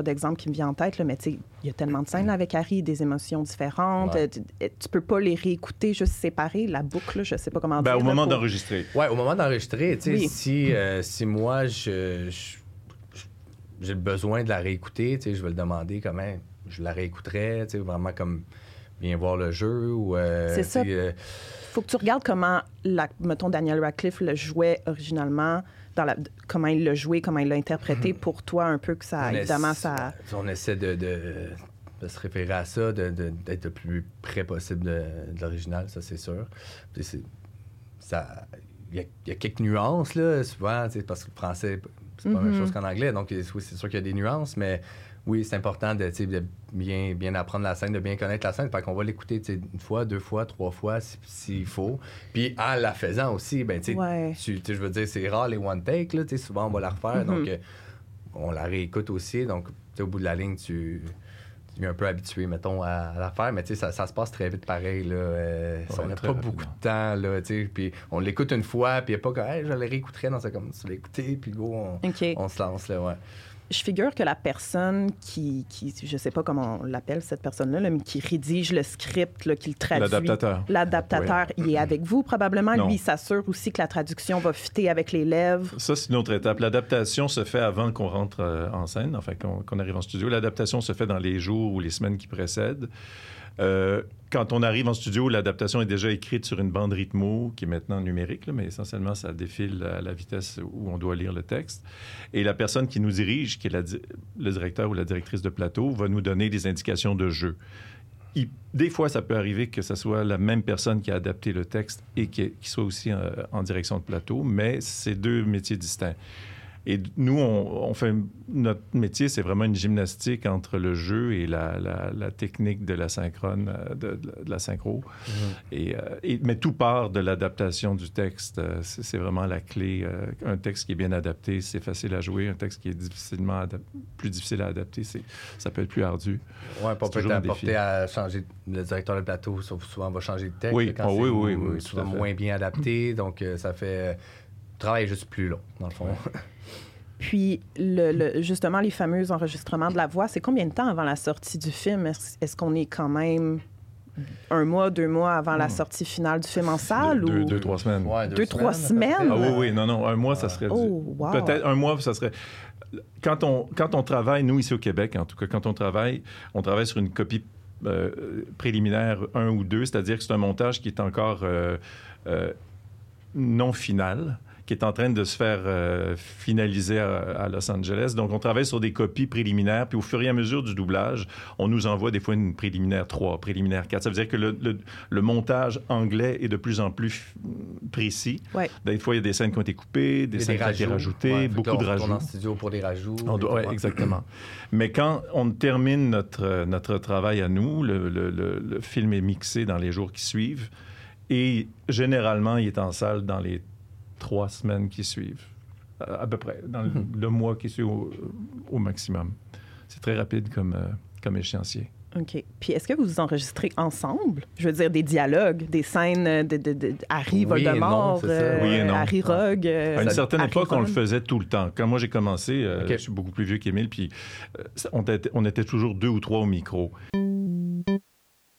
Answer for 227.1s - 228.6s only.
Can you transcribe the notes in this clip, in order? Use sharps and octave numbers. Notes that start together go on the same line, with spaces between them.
G3
F3
G3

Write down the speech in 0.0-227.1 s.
d'exemple qui me vient en tête là, mais tu sais il y a tellement de scènes là, avec Harry des émotions différentes tu, tu, peux pas les réécouter juste séparer la boucle je sais pas comment ben, dire au moment d'enregistrer. Ouais au moment d'enregistrer tu sais si euh, si moi je, j'ai le besoin de la réécouter tu sais je vais le demander comment je la réécouterais tu sais vraiment comme bien voir le jeu ou euh, c'est ça euh, faut que tu regardes comment la, mettons Daniel Radcliffe le jouait originalement dans la, comment il l'a joué comment il l'a interprété mhm. pour toi un peu que ça évidemment ça on essaie de, de, se référer à ça d'être le plus près possible de, l'original ça c'est sûr ça il y, a quelques nuances là souvent parce que le français c'est pas la même mhm. chose qu'en anglais donc c'est sûr qu'il y a des nuances mais oui, c'est important de, bien, bien apprendre la scène, de bien connaître la scène. Fait qu'on va l'écouter une fois, deux fois, trois fois s'il faut. Puis en la faisant aussi, ben, tu je veux dire, c'est rare les one take. Là, souvent, on va la refaire. Donc, mm-hmm. euh, on la réécoute aussi. Donc, au bout de la ligne, tu es un peu habitué, mettons, à, la faire, mais ça, ça se passe très vite pareil. Là, euh, ça n'a pas beaucoup de temps. Là, puis on l'écoute une fois, puis il n'y a pas que je le réécouterai. Non, c'est comme tu l'écouter, puis go, on, on, se lance. Là, ouais je figure que la personne qui, qui je sais pas comment on l'appelle cette personne-là, mais qui rédige le script, là, qui le traduit. L'adaptateur. L'adaptateur, il est avec vous probablement. Lui, il s'assure aussi que la traduction va fitter avec les lèvres. Ça, c'est une autre étape. L'adaptation se fait avant qu'on rentre euh, en scène, enfin qu'on arrive en studio. L'adaptation se fait dans les jours ou les semaines qui précèdent. Euh, quand on arrive en studio, l'adaptation est déjà écrite sur une bande rythmo qui est maintenant numérique, mais essentiellement, ça défile à la vitesse où on doit lire le texte. Et la personne qui nous dirige, qui est le directeur ou la directrice de plateau, va nous donner des indications de jeu. des fois, ça peut arriver que ce soit la même personne qui a adapté le texte et qui, soit aussi euh, en direction de plateau, mais c'est deux métiers distincts. Et nous, on, fait notre métier, c'est vraiment une gymnastique entre le jeu et la, la, technique de la synchrone, euh, de, de, la synchro. Mhm. et, euh, et, mais tout part de l'adaptation du texte. Euh, c'est vraiment la clé. un texte qui est bien adapté, c'est facile à jouer. Un texte qui est difficilement plus difficile à adapter, ça peut être plus ardu. Oui, on peut t'apporter à changer. Le directeur de plateau, souvent, va changer de texte. Oui, quand oh, oui, oui, oui, souvent moins bien adapté. Donc, ça fait travail est juste plus long, dans le fond. Puis, le, justement, les fameux enregistrements de la voix, c'est combien de temps avant la sortie du film? Est-ce, qu'on est quand même un mois, deux mois avant la hmm. sortie finale du film en salle? Deux, ou... deux, trois semaines. deux, trois semaines? Ah oui, oui, non, non, un mois, ça serait... Oh, Peut-être un mois, ça serait... Quand on, quand on travaille, nous, ici au Québec, en tout cas, quand on travaille, on travaille sur une copie euh, préliminaire un ou deux, c'est-à-dire que c'est un montage qui est encore euh, euh, non final qui est en train de se faire euh, finaliser à, Los Angeles. Donc, on travaille sur des copies préliminaires, puis au fur et à mesure du doublage, on nous envoie des fois une préliminaire 3, préliminaire 4. Ça veut dire que le, le, montage anglais est de plus en plus précis. Ouais. Des fois, il y a des scènes qui ont été coupées, des scènes qui ont été rajoutées, beaucoup de rajouts. On en studio pour des rajouts. Oui, exactement. Mais quand on termine notre, notre travail à nous, le, le film est mixé dans les jours qui suivent. Et généralement, il est en salle dans les trois semaines qui suivent, à, peu près, dans le, mhm. mois qui suit au, maximum. C'est très rapide comme, euh, comme échéancier. OK. Puis est-ce que vous vous enregistrez ensemble? Je veux dire, des dialogues, des scènes de, de, de Harry Voldemort, euh, Harry Rogue. à une certaine époque, on le faisait tout le temps. Quand moi j'ai commencé, euh, je suis beaucoup plus vieux qu'Émile, puis euh, on, était, on, était, toujours deux ou trois au micro.